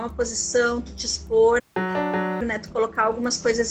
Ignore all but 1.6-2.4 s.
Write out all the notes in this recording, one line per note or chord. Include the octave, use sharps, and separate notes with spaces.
F#3
D4
F#3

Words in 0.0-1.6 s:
uma posição, tu te expor,